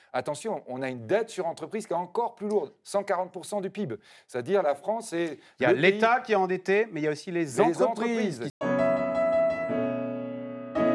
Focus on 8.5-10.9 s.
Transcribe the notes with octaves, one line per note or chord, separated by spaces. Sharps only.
C#3 F#3 B3 C#5
E5
E5
E5
E5
E5
B2 A3 C#4
B2 A3 C#4 E4 D#5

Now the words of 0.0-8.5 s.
Attention, on a une dette sur entreprise qui est encore plus lourde, 140% du PIB. C'est-à-dire la France est... Il y a l'État qui est endetté, mais il y a aussi les, entreprises, qui